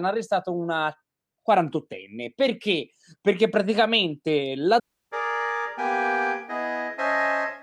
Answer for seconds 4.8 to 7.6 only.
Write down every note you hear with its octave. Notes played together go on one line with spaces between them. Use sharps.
G#4 A#4 D5
A#3 B3 G4 G5 G#5
B3 E4 G#4 D#5
C#4 C5 D#5 E5 G#5 A5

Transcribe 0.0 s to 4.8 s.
hanno arrestato una 48enne. Perché? Perché praticamente la